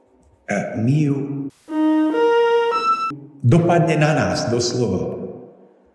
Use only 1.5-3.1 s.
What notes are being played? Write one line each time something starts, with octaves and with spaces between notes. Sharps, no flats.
D#4
A#4
E6